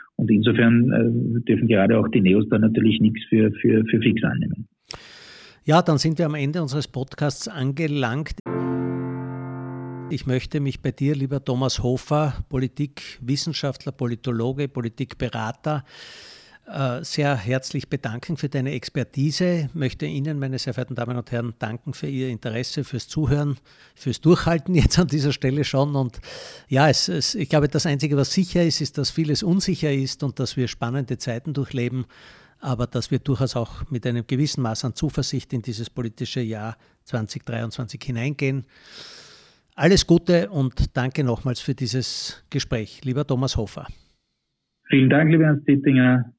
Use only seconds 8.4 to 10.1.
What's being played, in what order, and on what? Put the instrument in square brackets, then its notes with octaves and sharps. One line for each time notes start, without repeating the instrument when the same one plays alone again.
[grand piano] F2 C3 F3 A3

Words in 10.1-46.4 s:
Ich möchte mich bei dir, lieber Thomas Hofer, Politikwissenschaftler, Politologe, Politikberater, äh, sehr herzlich bedanken für deine Expertise. Möchte Ihnen, meine sehr verehrten Damen und Herren, danken für Ihr Interesse, fürs Zuhören, fürs Durchhalten jetzt an dieser Stelle schon. Und ja, es, es, ich glaube, das Einzige, was sicher ist, ist, dass vieles unsicher ist und dass wir spannende Zeiten durchleben aber dass wir durchaus auch mit einem gewissen Maß an Zuversicht in dieses politische Jahr 2023 hineingehen. Alles Gute und danke nochmals für dieses Gespräch, lieber Thomas Hofer. Vielen Dank, lieber Hans Zittinger.